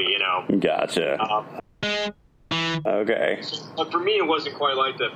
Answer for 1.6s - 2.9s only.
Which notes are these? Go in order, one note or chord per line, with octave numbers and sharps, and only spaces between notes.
G#3
E3